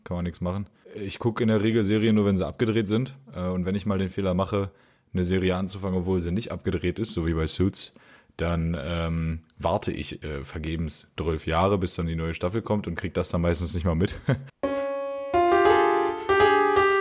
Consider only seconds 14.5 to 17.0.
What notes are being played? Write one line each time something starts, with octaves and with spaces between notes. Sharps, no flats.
C#4
F4
G4
G#4
A4
G4
G#4
G4